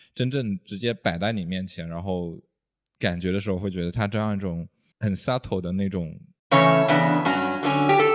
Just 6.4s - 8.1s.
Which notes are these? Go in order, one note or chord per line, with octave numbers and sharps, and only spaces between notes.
C#3 E3 A3 C#4 C#5
C#3 E3 B3 D4
G2 F#3 C#4
D3 F#3 A3 C#4
G4
A4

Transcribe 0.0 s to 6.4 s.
真正直接摆在你面前，然后感觉的时候，会觉得他这样一种 很 subtle 的那种。